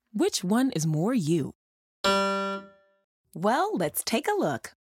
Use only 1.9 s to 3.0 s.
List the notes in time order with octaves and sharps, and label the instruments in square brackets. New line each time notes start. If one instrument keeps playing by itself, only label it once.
[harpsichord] G3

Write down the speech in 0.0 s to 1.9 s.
Which one is more you?